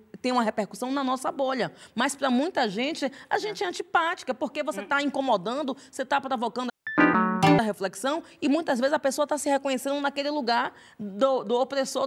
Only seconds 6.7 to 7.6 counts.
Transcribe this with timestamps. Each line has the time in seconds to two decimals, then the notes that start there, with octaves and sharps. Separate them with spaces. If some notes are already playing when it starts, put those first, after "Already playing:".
6.87 A6
6.98 F3 B3 D4 D#4 G4
7.14 F#3 A3
7.43 E3 G3 D4